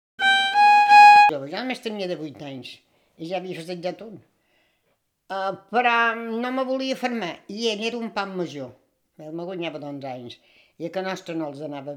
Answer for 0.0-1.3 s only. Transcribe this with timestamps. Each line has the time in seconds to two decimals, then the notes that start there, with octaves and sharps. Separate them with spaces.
0.21 G5
0.55 G#5
0.88 G#5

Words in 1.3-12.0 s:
jove, jo només tenia de 8 anys, i ja havia festejat un. Uh, però no me volia fermar, i ell era un pan major, ell me guanyava d'11 anys, i a que nostre no els anava